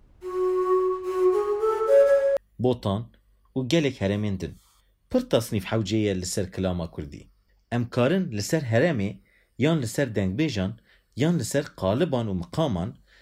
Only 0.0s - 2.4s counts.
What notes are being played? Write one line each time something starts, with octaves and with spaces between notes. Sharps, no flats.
F#4
F#4
G#4
A4
C#5
C#5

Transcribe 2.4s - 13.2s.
بوتان و گلک هرمین دن. پر تصنیف حوجیه لسر کلاما کردی. امکارن لسر هرمی یان لسر دنگ بیجان یان لسر قالبان و مقامان